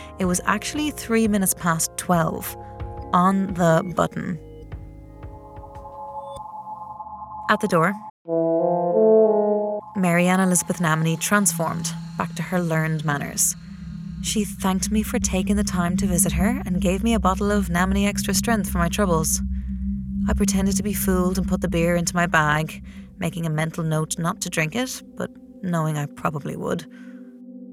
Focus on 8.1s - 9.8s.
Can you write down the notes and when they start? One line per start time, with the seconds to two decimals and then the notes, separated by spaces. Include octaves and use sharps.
8.28 E3
8.60 F3
8.93 A3
9.26 G#3